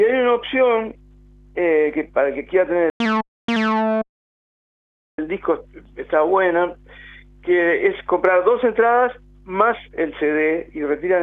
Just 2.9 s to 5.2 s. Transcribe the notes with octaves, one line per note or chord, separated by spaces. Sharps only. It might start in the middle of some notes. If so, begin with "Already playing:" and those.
A#3
A3
A#3
A3